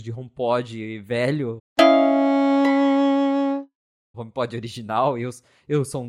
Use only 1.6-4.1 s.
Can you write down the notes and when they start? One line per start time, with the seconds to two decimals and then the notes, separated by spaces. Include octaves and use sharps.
1.79 C#4 E4 D#5 F5
2.65 B5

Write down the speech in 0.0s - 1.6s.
de HomePod velho,